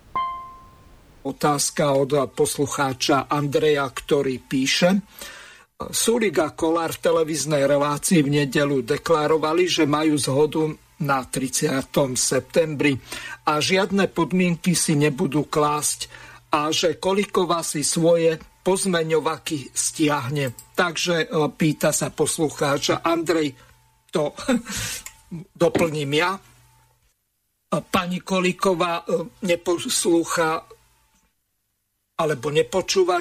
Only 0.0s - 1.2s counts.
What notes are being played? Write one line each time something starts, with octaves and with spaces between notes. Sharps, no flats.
C6